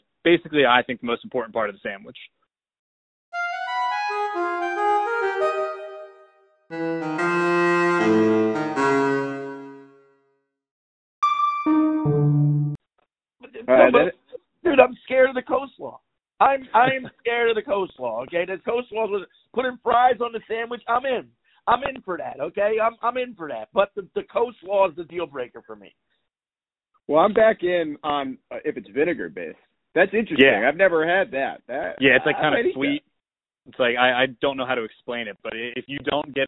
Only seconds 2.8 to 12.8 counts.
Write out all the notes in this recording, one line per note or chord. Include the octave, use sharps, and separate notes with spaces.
F5
F#5
B5
G#5
G#4
F4
G5
G#4
A#4
G4
D#5
E3
D#3
F3
A2
D#3
C#3
D6
D#4
D3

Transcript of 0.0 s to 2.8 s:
It's basically I think the most important part of the sandwich.